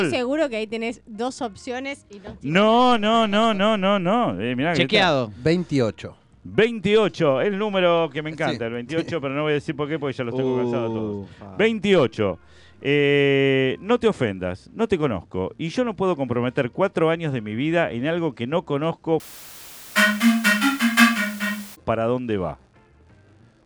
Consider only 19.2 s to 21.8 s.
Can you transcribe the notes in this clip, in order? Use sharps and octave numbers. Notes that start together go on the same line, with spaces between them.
G#3
A#3
G#3
C#4
A#3
A#3
G#3
G#3